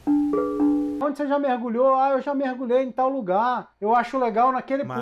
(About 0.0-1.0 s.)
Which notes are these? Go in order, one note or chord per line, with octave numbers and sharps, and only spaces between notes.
D4
G#4 B4
D4